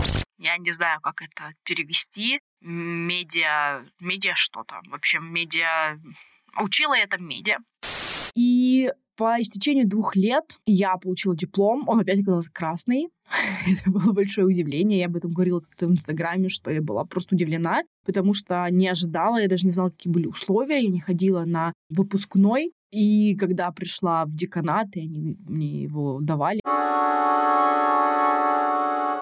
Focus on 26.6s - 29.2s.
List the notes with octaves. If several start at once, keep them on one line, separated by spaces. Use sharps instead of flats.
C#4 D4 F#4 G#4 A4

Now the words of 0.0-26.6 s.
Я не знаю, как это перевести. Медиа... Медиа что-то. В общем, медиа... Учила я там медиа. И по истечению двух лет я получила диплом, он опять оказался красный. Это было большое удивление, я об этом говорила как-то в Инстаграме, что я была просто удивлена, потому что не ожидала, я даже не знала, какие были условия, я не ходила на выпускной, и когда пришла в деканат, и они мне его давали,